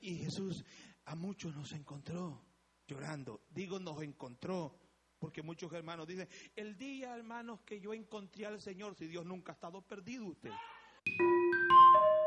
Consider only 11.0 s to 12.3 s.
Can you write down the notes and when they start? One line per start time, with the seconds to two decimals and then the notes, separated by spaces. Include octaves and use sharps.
11.06 D#7
11.20 F4
11.52 G6
11.70 C6
11.94 D#5